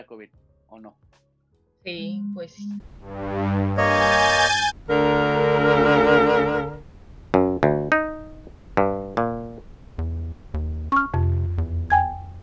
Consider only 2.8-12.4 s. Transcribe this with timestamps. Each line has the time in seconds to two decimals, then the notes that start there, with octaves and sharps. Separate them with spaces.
3.01 G2
3.77 A#3 C#5 D#5 G#5 G6 A6
4.89 D2 D3 A#4
7.34 F#2
7.63 D2
7.92 D#4
8.77 G2
9.17 A#2
9.98 E2
10.54 D#2
10.92 C#4 C#6 F6
11.14 F2 C3
11.58 E2
11.90 G5 G#5 G#6